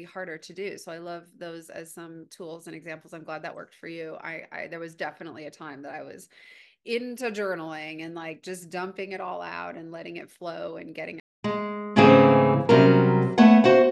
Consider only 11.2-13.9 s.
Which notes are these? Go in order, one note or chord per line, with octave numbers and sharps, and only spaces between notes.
G#3
G#2 C#3 E3 A3 C4 G#4
C3 F#3 G3 C#4 A#4
A3 B3 C#5 F#5
F#4 C5 F#5